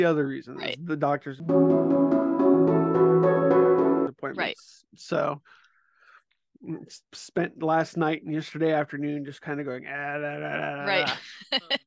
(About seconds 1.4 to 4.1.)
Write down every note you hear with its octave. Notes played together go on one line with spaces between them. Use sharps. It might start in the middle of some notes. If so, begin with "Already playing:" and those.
Already playing: E3
C#4 F#4
B3 E4
C#4
B3 E4
C#4 F#4
E3
E4 A4
E3 F#4 B4
A4 C#5
C#4
F#4 B4
C#4 E4 A4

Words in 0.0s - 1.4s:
other reason right. the doctor's